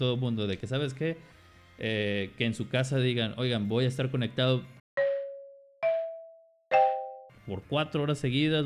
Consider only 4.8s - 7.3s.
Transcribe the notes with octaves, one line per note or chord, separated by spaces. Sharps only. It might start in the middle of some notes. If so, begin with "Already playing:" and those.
C#5
E5
C5 D#5 G5